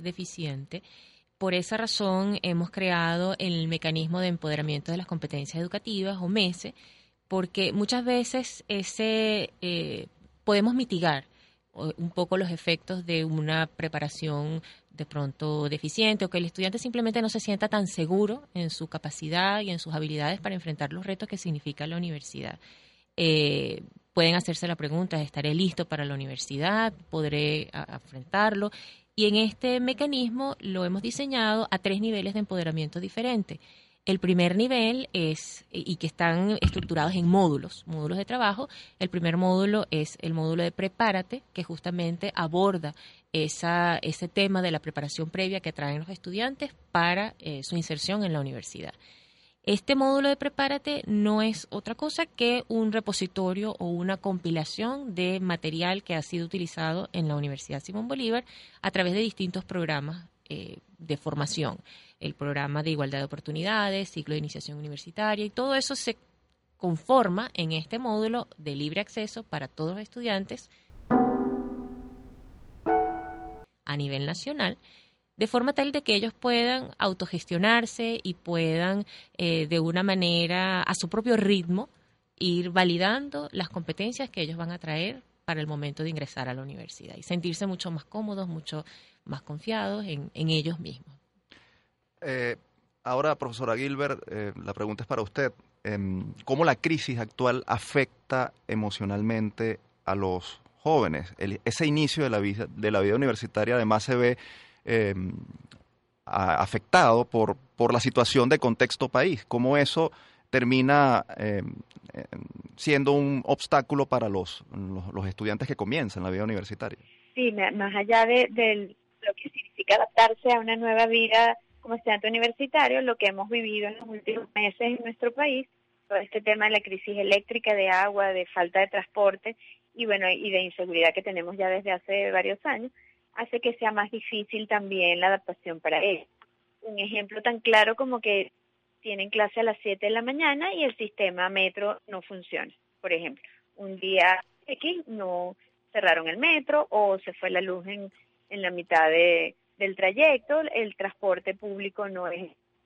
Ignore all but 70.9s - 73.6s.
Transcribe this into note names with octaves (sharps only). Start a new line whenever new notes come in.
A3 B3 C4 D#4 G4 A#4
E4 A4 F#5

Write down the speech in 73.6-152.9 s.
a nivel nacional de forma tal de que ellos puedan autogestionarse y puedan eh, de una manera a su propio ritmo ir validando las competencias que ellos van a traer para el momento de ingresar a la universidad y sentirse mucho más cómodos, mucho más confiados en, ellos mismos. Eh, ahora, profesora Gilbert, eh, la pregunta es para usted. Em, ¿Cómo la crisis actual afecta emocionalmente a los jóvenes? ese inicio de la, vida, universitaria además se ve em, afectado por, por la situación de contexto país. ¿Cómo eso termina eh, eh, siendo un obstáculo para los, estudiantes que comienzan la vida universitaria. Sí, más allá de, lo que significa adaptarse a una nueva vida como estudiante universitario, lo que hemos vivido en los últimos meses en nuestro país, todo este tema de la crisis eléctrica, de agua, de falta de transporte y bueno, y de inseguridad que tenemos ya desde hace varios años, hace que sea más difícil también la adaptación para ellos. Un ejemplo tan claro como que tienen clase a las 7 de la mañana y el sistema metro no funciona. Por ejemplo, un día X no cerraron el metro o se fue la luz en, en la mitad de, del trayecto, el transporte público no es